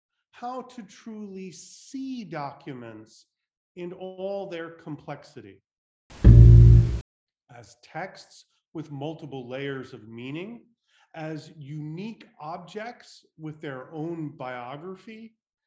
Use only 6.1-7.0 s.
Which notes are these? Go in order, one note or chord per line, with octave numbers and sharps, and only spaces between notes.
A#1 E2